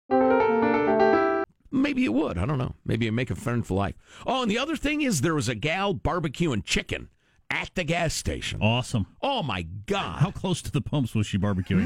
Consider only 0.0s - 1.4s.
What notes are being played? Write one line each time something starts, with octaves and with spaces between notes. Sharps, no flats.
C4 G4
A4
A#4
A4
A#3
D4
A4
A3 G4
G4
E4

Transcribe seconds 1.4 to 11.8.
Maybe it would. I don't know. Maybe it make a friend for life. Oh, and the other thing is there was a gal barbecuing chicken at the gas station. Awesome. Oh my god. How close to the pumps was she barbecuing?